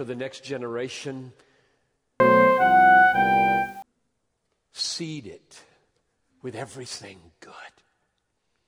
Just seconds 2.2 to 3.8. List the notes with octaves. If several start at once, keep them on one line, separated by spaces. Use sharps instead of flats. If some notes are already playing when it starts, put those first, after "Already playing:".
Already playing: B2 F#3 A3 C5
C2 C3 F3 F#5
C2 A#2 G3 B3 G5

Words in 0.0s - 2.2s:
the next generation,